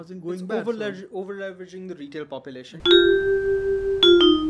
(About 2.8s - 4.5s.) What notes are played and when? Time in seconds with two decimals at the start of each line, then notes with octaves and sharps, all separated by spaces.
2.86 F4
2.91 G4
4.03 F4
4.21 D#4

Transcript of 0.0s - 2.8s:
Housing going it's bad, over, so- over leveraging the retail population